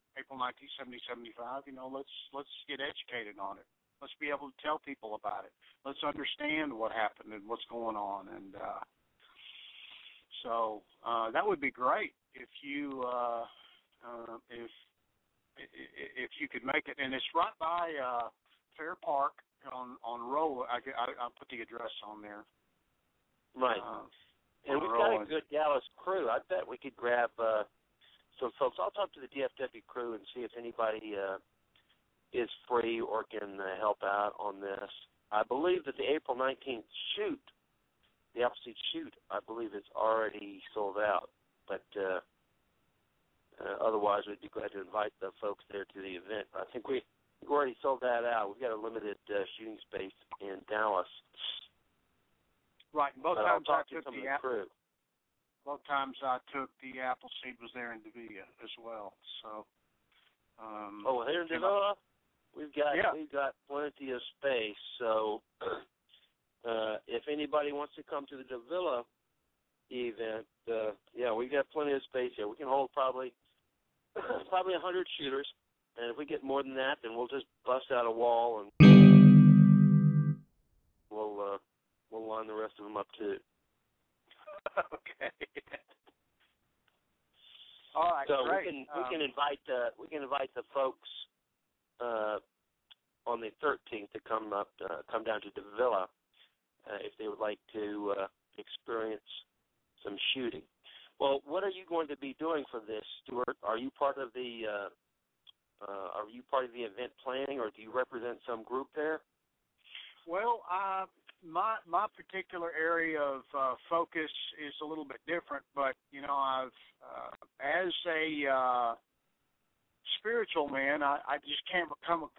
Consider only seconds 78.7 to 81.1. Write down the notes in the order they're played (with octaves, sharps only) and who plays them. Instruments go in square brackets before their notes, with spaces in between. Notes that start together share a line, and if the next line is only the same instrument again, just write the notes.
[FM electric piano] D3 D#3 G3 B3